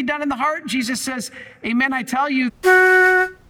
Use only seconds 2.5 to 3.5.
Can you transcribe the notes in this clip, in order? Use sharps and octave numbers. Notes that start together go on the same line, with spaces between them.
F#4